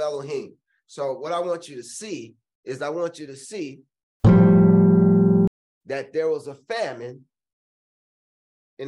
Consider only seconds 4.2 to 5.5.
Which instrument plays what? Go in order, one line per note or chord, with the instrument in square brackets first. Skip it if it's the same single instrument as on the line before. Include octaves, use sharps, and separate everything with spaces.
[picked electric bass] A2 F3 G3